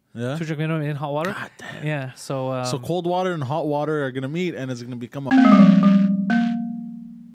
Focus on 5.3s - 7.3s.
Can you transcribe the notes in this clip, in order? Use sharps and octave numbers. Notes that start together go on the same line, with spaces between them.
C4
A#3
G#3
G3
F3
G3
A#3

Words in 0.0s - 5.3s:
Yeah. Two drink minimum in hot water. Yeah. So. Um, so cold water and hot water are gonna meet, and it's gonna become a